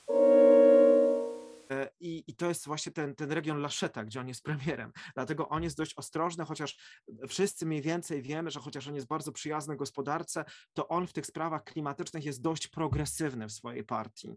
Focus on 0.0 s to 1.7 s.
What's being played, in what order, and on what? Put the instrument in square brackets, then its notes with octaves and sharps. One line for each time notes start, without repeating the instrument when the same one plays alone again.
[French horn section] B3 D4 D#4 A#4 C5 C#5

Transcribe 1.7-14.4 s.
i, i to jest właśnie ten, ten region Laszeta, gdzie on jest premierem, dlatego on jest dość ostrożny, chociaż wszyscy mniej więcej wiemy, że chociaż on jest bardzo przyjazny przyjazny gospodarce, to on w tych sprawach klimatycznych jest dość progresywny w swojej partii.